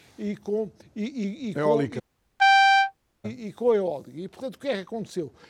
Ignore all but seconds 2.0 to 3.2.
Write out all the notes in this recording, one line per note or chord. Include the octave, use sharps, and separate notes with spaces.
G5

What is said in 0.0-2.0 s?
e com, e, e, e eólica.